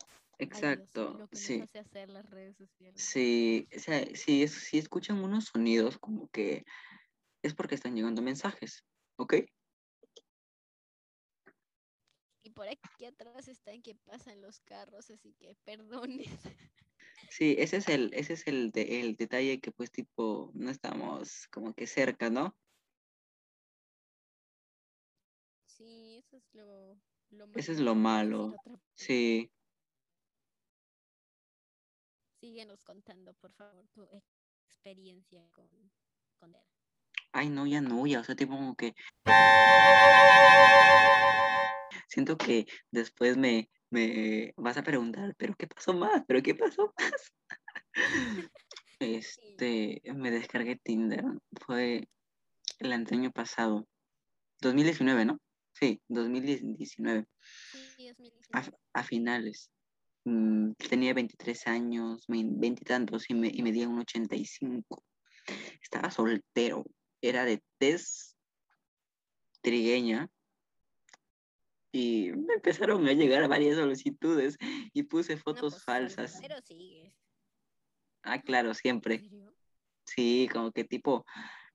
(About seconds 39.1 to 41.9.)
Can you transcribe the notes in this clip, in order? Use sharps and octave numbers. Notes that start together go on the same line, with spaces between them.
C#5 G5 A5 C6 A#6